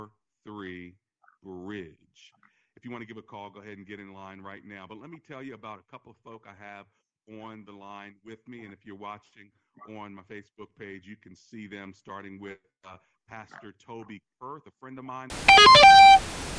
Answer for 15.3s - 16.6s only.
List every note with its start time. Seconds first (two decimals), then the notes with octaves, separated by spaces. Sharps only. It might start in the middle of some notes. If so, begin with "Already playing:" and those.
15.49 G5
15.58 G#4
15.66 C6
15.75 D5
15.83 G5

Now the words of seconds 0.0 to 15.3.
433 Bridge. If you want to give a call, go ahead and get in line right now. But let me tell you about a couple of folk I have on the line with me. And if you're watching on my Facebook page, you can see them starting with uh, Pastor Toby Kurth, a friend of mine.